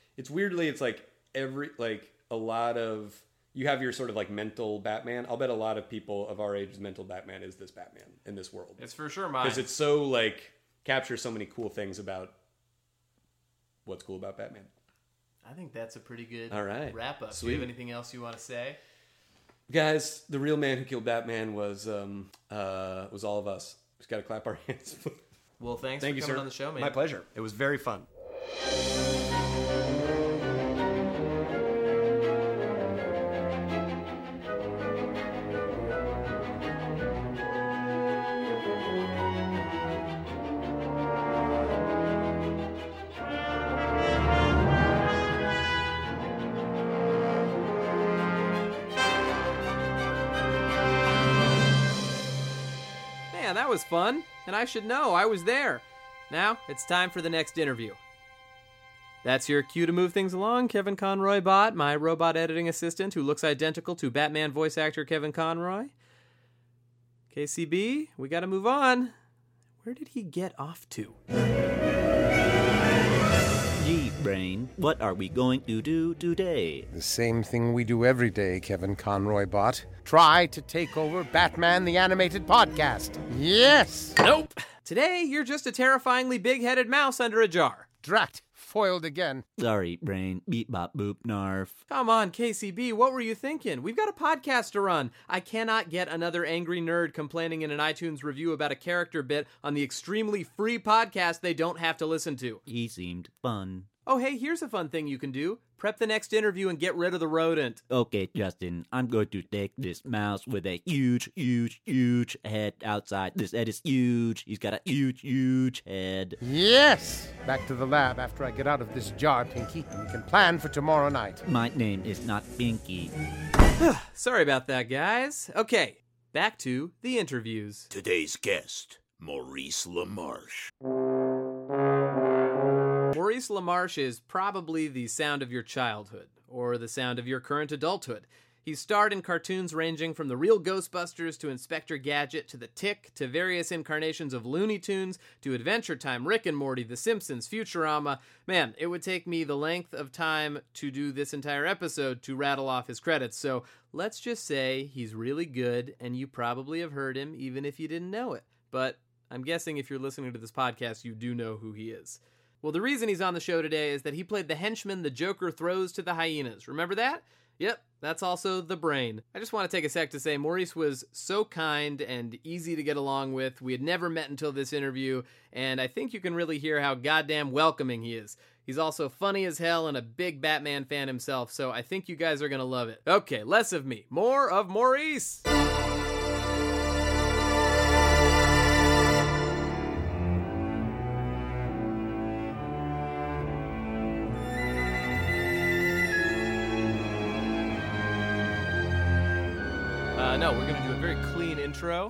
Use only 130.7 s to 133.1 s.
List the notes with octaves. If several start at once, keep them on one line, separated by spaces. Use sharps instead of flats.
C3
C#3
C3
C#3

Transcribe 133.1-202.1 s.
Maurice LaMarche is probably the sound of your childhood, or the sound of your current adulthood. He's starred in cartoons ranging from the real Ghostbusters to Inspector Gadget to The Tick to various incarnations of Looney Tunes to Adventure Time, Rick and Morty, The Simpsons, Futurama. Man, it would take me the length of time to do this entire episode to rattle off his credits. So let's just say he's really good, and you probably have heard him even if you didn't know it. But I'm guessing if you're listening to this podcast, you do know who he is. Well, the reason he's on the show today is that he played the henchman the Joker throws to the hyenas. Remember that? Yep, that's also the brain. I just want to take a sec to say Maurice was so kind and easy to get along with. We had never met until this interview, and I think you can really hear how goddamn welcoming he is. He's also funny as hell and a big Batman fan himself, so I think you guys are going to love it. Okay, less of me, more of Maurice! Intro.